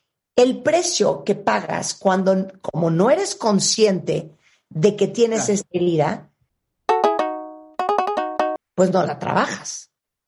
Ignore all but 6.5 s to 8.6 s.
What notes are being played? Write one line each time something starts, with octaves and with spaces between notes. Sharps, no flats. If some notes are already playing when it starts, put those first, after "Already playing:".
F#4 A4
E4 G#4
D#4 F#4
F#4
G#4
F#4
G#4
D#4 F#4
D#4 F#4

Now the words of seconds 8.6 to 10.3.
pues no la trabajas.